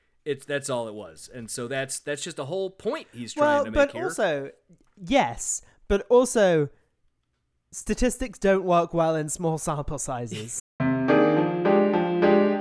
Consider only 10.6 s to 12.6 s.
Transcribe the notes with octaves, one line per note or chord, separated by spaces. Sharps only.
C3
D#3 A#3 D4 G#4
F3
G#3 D4 G4
F3
G#3 D4 G4